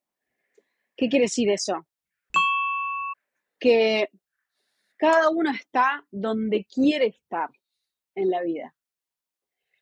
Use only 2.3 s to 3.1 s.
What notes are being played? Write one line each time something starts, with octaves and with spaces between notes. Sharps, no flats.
C#6 E7